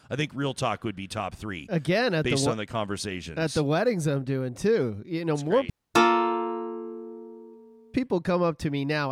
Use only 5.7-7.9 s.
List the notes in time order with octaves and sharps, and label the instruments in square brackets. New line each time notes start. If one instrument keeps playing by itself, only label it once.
[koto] A#3 A4 [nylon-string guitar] F4